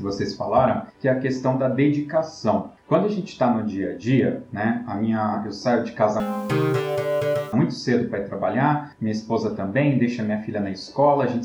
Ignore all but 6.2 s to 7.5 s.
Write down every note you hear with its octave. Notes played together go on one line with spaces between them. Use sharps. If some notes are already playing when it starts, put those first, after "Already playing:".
Already playing: G#3 C4
C3 D#3
D3
D3
D3
D3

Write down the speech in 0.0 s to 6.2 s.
que vocês falaram, que é a questão da dedicação. Quando a gente está no dia a dia, né, a minha, eu saio de casa